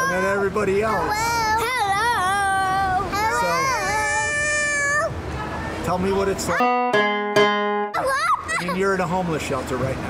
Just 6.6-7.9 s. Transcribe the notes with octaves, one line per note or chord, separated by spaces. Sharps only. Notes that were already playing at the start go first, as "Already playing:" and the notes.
Already playing: B3
G#3
G#3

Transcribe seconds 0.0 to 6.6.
And then everybody else. Hello. Tell me what it's like.